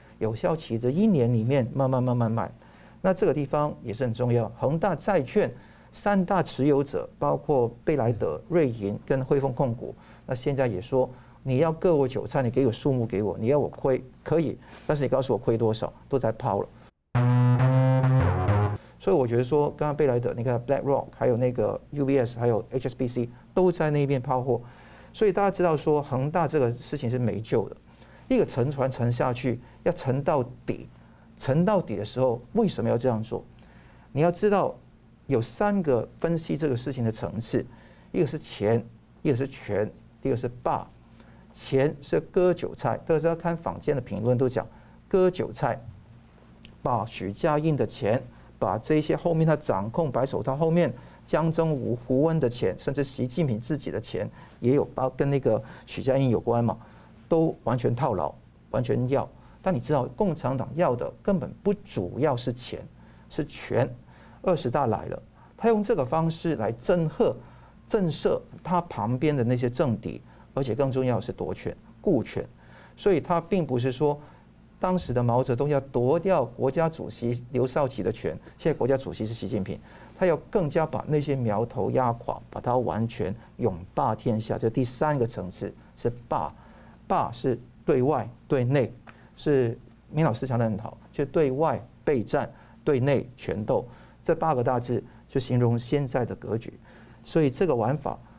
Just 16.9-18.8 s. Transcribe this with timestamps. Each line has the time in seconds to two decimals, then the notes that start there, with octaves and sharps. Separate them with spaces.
17.15 B2
17.59 C3
18.03 C3
18.20 F2
18.26 F#2
18.48 G#2